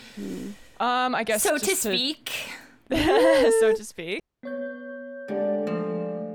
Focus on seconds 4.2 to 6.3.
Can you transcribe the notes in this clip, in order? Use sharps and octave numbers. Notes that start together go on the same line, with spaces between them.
B3 C#5 G6
D3 G#3 G4 D5
F3 A3